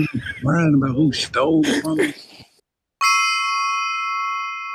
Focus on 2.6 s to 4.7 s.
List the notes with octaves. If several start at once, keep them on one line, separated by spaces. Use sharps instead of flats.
C#6 E6 C7 D#7